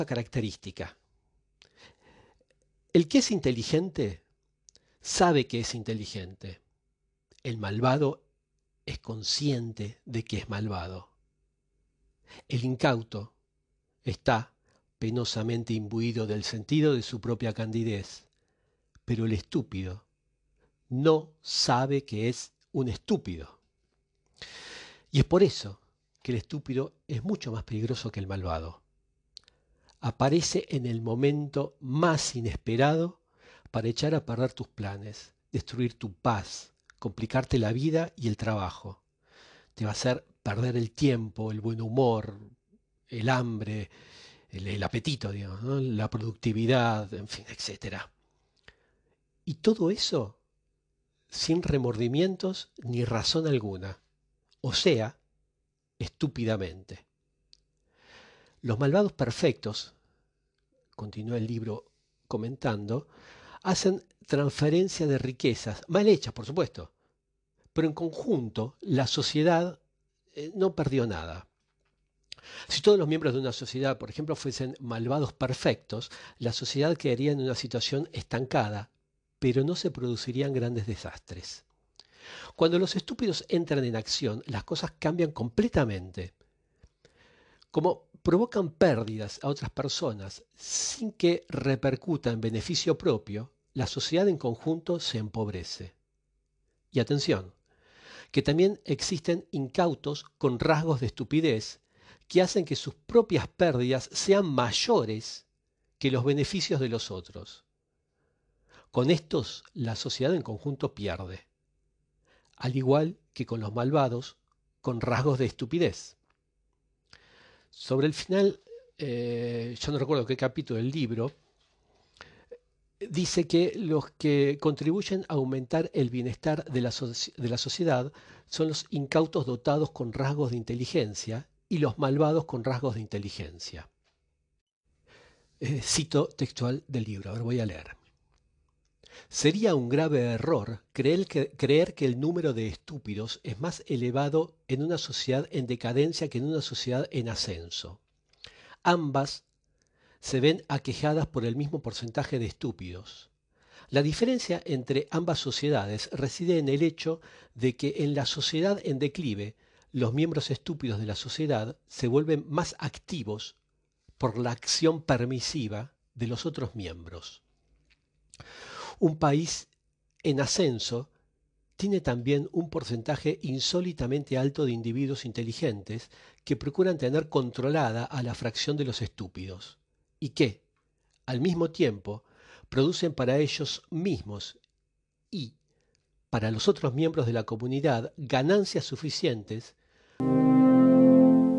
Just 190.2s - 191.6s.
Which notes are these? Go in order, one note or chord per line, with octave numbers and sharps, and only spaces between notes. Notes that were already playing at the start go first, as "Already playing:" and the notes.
Already playing: C3 D#3 G3 C4
C3 F3 A3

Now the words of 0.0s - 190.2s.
característica. El que es inteligente sabe que es inteligente. El malvado es consciente de que es malvado. El incauto está penosamente imbuido del sentido de su propia candidez, pero el estúpido no sabe que es un estúpido. Y es por eso que el estúpido es mucho más peligroso que el malvado. Aparece en el momento más inesperado para echar a perder tus planes, destruir tu paz, complicarte la vida y el trabajo. Te va a hacer perder el tiempo, el buen humor, el hambre, el, apetito, la productividad, en fin, etc. Y todo eso sin remordimientos ni razón alguna, o sea, estúpidamente. Los malvados perfectos, continúa el libro comentando, hacen transferencia de riquezas, mal hechas, por supuesto, pero en conjunto la sociedad eh, no perdió nada. Si todos los miembros de una sociedad, por ejemplo, fuesen malvados perfectos, la sociedad quedaría en una situación estancada, pero no se producirían grandes desastres. Cuando los estúpidos entran en acción, las cosas cambian completamente. Como provocan pérdidas a otras personas sin que repercuta en beneficio propio, la sociedad en conjunto se empobrece. Y atención, que también existen incautos con rasgos de estupidez que hacen que sus propias pérdidas sean mayores que los beneficios de los otros. Con estos la sociedad en conjunto pierde, al igual que con los malvados con rasgos de estupidez. Sobre el final, eh, yo no recuerdo qué capítulo del libro, dice que los que contribuyen a aumentar el bienestar de la, sociedad son los incautos dotados con rasgos de inteligencia y los malvados con rasgos de inteligencia. Eh, cito textual del libro, ahora voy a leer. Sería un grave error creer que, el número de estúpidos es más elevado en una sociedad en decadencia que en una sociedad en ascenso. Ambas se ven aquejadas por el mismo porcentaje de estúpidos. La diferencia entre ambas sociedades reside en el hecho de que en la sociedad en declive los miembros estúpidos de la sociedad se vuelven más activos por la acción permisiva de los otros miembros. Un país en ascenso tiene también un porcentaje insólitamente alto de individuos inteligentes que procuran tener controlada a la fracción de los estúpidos y que, al mismo tiempo, producen para ellos mismos y para los otros miembros de la comunidad ganancias suficientes